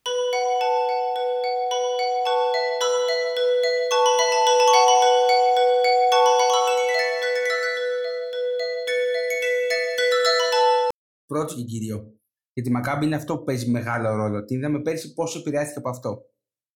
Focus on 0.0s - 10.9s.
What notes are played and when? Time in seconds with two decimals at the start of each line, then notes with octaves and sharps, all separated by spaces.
0.06 B4 B5
0.33 F#5 B5
0.61 B4 A5
0.89 F#5
1.16 B4
1.44 F#5
1.71 B4 B5
1.99 F#5
2.25 B4 A5 C#6
2.54 E5
2.81 B4 B5 E6
3.09 E5
3.37 B4
3.64 E5
3.91 B4 A5 C#6
4.06 B5
4.19 E5 B5
4.32 A5
4.47 B4 B5
4.60 A5
4.68 C#6
4.74 F#5 B5
4.88 B5
5.02 B4
5.29 F#5
5.57 B4
5.84 F#5
6.12 B4 A5 C#6
6.26 B5
6.39 F#5 B5
6.50 C#6
6.53 B5 E6
6.67 B4 E7
6.78 C#7
6.89 B6
6.94 E5 A6 C#7
7.22 B4 F#6 B6
7.35 A6 C#7
7.46 B6
7.50 E5 E6 A6
7.63 F#6 B6
7.77 B4
8.04 E5
8.33 B4
8.60 E5
8.87 B4 A6 C#7
9.14 E5
9.30 C#7
9.42 B4 B6 E7
9.70 E5 A6 C#7
9.98 B4 F#6 B6
10.11 E6 A6
10.25 E5 E6 A6
10.40 B5
10.52 B4 A5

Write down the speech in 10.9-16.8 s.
Πρώτο και κύριο. Γιατί η Μακάμπη είναι αυτό που παίζει μεγάλο ρόλο. Την είδαμε πέρσι πόσο επηρεάστηκε από αυτό.